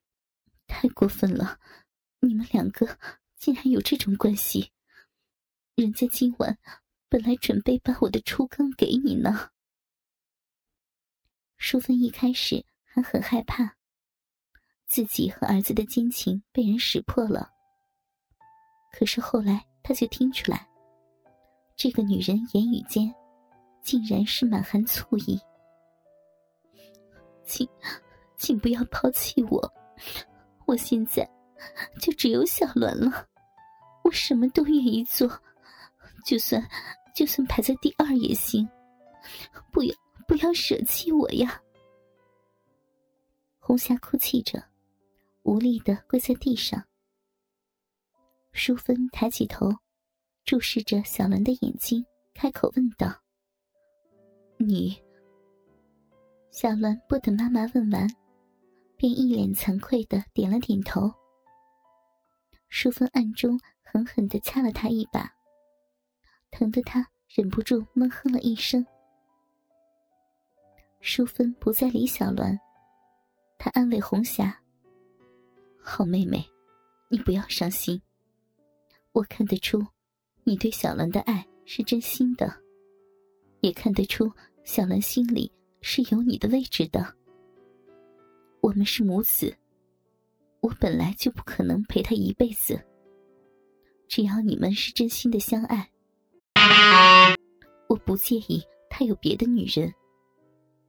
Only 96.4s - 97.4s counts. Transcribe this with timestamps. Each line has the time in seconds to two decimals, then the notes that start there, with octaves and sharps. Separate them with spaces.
96.57 G#3
96.71 G#3
96.91 F#3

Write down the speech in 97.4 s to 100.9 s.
我不介意他有别的女人。”